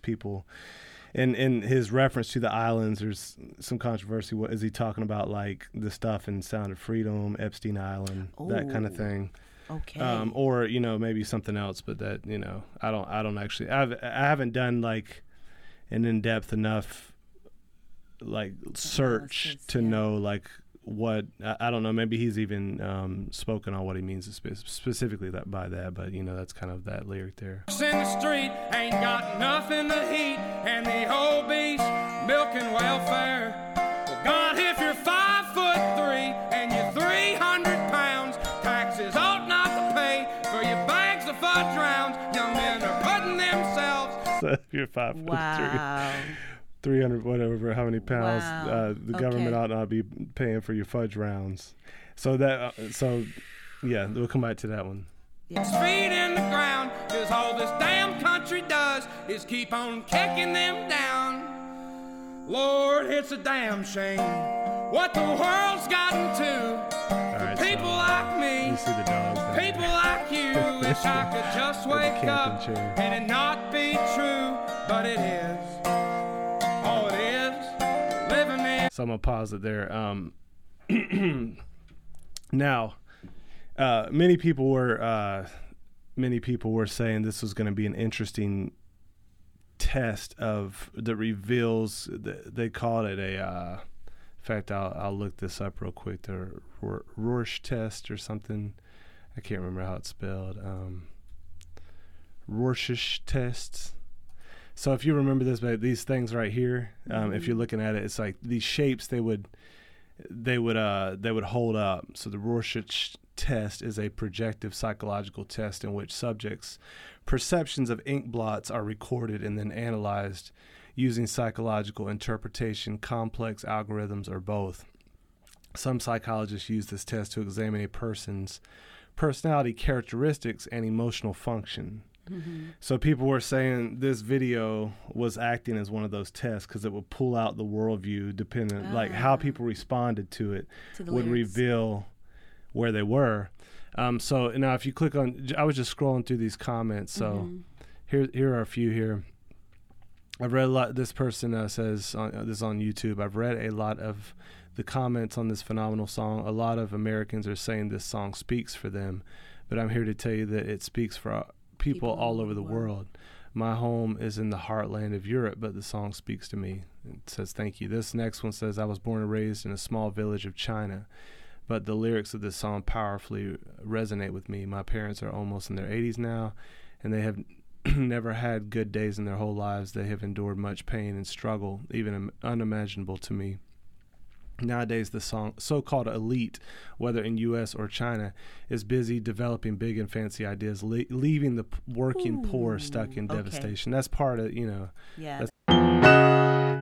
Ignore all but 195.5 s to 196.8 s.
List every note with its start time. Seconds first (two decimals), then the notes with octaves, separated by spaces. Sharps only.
195.68 E2 F3 G7
196.02 C#3 F#4 D#5 F#6 E7